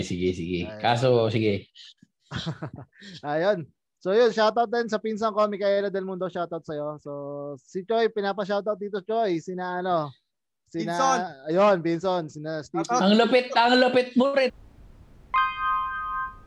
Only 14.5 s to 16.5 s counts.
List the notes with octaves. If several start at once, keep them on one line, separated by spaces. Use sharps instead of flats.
C6 D#6 G6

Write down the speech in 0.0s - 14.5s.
sige, sige. Ayan. Kaso, sige. Ayun. So yun, shoutout din sa pinsang ko, Micaela Del Mundo, shoutout sa'yo. So si Choi, pinapa-shoutout dito Choi, sina ano, sina, Binson. ayun, Binson, sina Steve. Ang lupit, ang lupit mo rin,